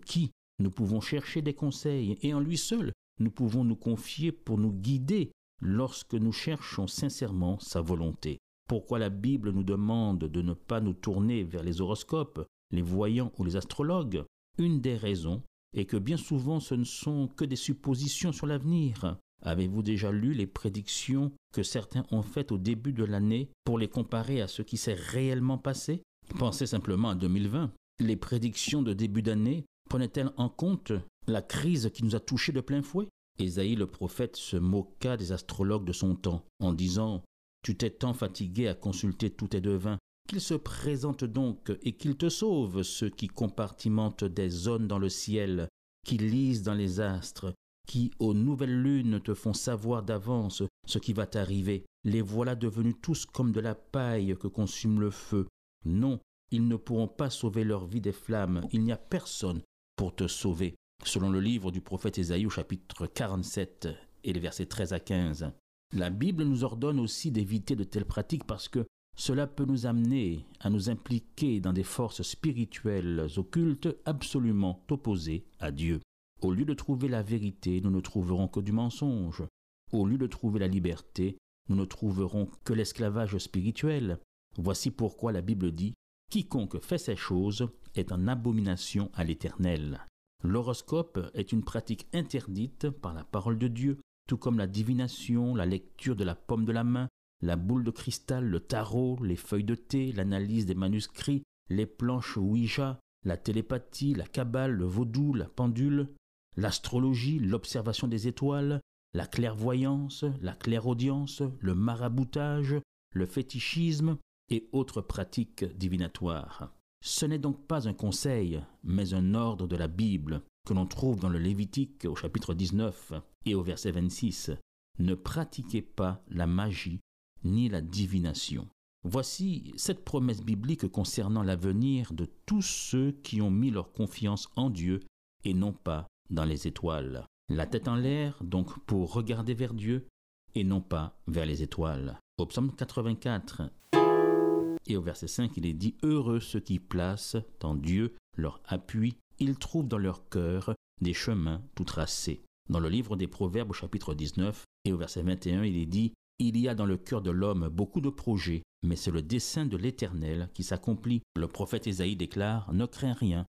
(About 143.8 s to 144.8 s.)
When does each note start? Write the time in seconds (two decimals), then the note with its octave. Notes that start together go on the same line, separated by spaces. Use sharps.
143.93 E3 E4 F4 G#4 D5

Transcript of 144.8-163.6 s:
et au verset 5, il est dit Heureux ceux qui placent en Dieu leur appui, ils trouvent dans leur cœur des chemins tout tracés. Dans le livre des Proverbes chapitre 19 et au verset 21, il est dit Il y a dans le cœur de l'homme beaucoup de projets, mais c'est le dessein de l'Éternel qui s'accomplit. Le prophète Ésaïe déclare Ne crains rien,